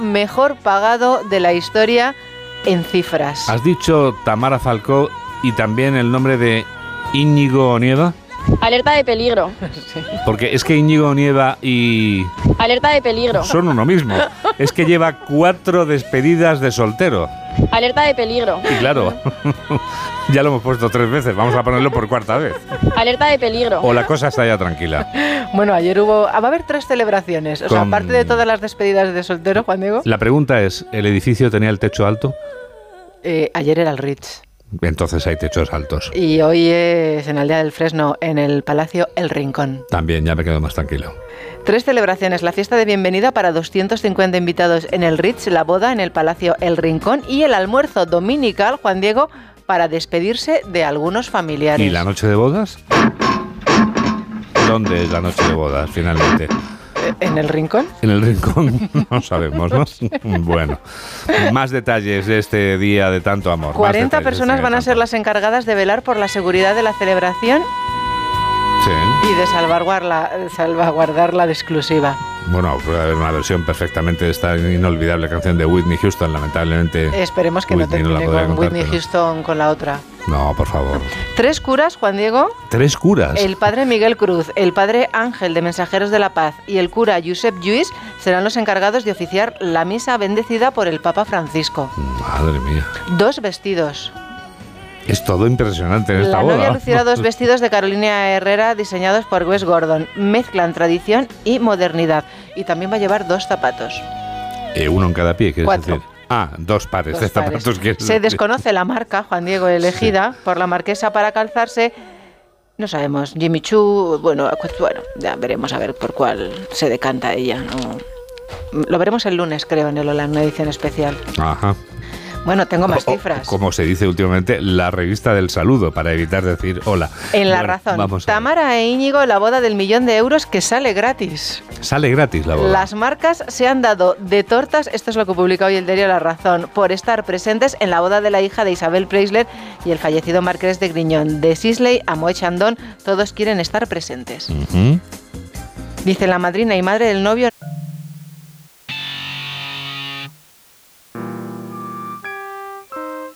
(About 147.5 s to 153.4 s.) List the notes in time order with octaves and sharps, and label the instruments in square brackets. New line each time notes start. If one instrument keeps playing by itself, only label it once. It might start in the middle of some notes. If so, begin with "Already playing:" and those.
[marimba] D3 E3 F5
[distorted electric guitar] C#3 A5
[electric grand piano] A#2 E3 G3
[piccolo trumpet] D6
[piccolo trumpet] G4 [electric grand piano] G#6 D7
[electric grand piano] D#4 E6 [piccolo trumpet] C5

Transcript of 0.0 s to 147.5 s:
mejor pagado de la historia en cifras. ¿Has dicho Tamara Falcó y también el nombre de Íñigo Onieva? Alerta de peligro. Porque es que Íñigo Onieva y Alerta de peligro. son uno mismo. Es que lleva cuatro despedidas de soltero. Alerta de peligro. Y claro, ya lo hemos puesto tres veces, vamos a ponerlo por cuarta vez. Alerta de peligro. O la cosa está ya tranquila. Bueno, ayer hubo. ah, Va a haber tres celebraciones. O sea, aparte de todas las despedidas de soltero, Juan Diego, La pregunta es, ¿el edificio tenía el techo alto? eh, ayer era el Ritz. Entonces hay techos altos. Y hoy es en Aldea del Fresno, en el Palacio El Rincón. También, ya me quedo más tranquilo. Tres celebraciones, la fiesta de bienvenida para 250 invitados en el Ritz, la boda en el Palacio El Rincón y el almuerzo dominical, Juan Diego, para despedirse de algunos familiares. ¿Y la noche de bodas? ¿Dónde es la noche de bodas finalmente? ¿En el Rincón? En el rincón, no sabemos, ¿no? Bueno, más detalles de este día de tanto amor. más 40 detalles de este personas van a ser las encargadas de velar por la seguridad de la celebración Sí. y de salvaguardarla, salvaguardarla de exclusiva. Bueno, puede haber una versión perfectamente de esta inolvidable canción de Whitney Houston, lamentablemente. Esperemos que Whitney no termine podría con contar, Whitney Houston con la otra. No, por favor. Tres curas, Juan Diego, Tres curas. el padre Miguel Cruz, el padre Ángel de Mensajeros de la Paz y el cura Josep Lluís serán los encargados de oficiar la misa bendecida por el Papa Francisco. Madre mía. Dos vestidos. Es todo impresionante en esta La boda. novia lucirá dos vestidos de Carolina Herrera diseñados por Wes Gordon. Mezclan tradición y modernidad. Y también va a llevar dos zapatos. Eh, uno en cada pie, ¿quieres Cuatro. decir? Ah, dos pares Dos de pares. zapatos. ¿quieres Se desconoce la marca, Juan Diego, elegida por la marquesa para calzarse. No sabemos, Jimmy Choo, bueno, bueno, ya veremos a ver por cuál se decanta ella. ¿no? Lo veremos el lunes, creo, en el una edición especial. Ajá. Bueno, tengo más O- cifras. como se dice últimamente, la revista del saludo, para evitar decir hola. En la Bueno, razón, Vamos. Tamara e Íñigo, la boda del millón de euros que sale gratis. Sale gratis la boda. Las marcas se han dado de tortas, esto es lo que publica hoy el diario La Razón, por estar presentes en la boda de la hija de Isabel Preisler y el fallecido marqués de Griñón. De Sisley a Moe Chandon, todos quieren estar presentes. Dice la madrina y madre del novio